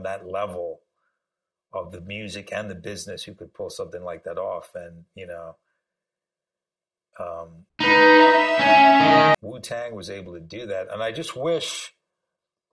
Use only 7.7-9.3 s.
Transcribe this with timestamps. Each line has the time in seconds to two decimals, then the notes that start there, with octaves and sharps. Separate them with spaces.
7.80 D#4 B4
8.20 E5
8.59 C#4
9.00 D#3 D#5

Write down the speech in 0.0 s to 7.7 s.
that level of the music and the business who could pull something like that off. And, you know, um,